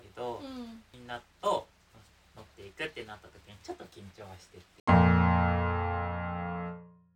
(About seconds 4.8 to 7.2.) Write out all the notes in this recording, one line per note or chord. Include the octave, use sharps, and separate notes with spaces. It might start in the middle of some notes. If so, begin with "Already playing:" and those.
F2 A#2 C6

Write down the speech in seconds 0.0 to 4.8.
けど、なうん。みんなと乗っていくってなった時にちょっと緊張はしてて。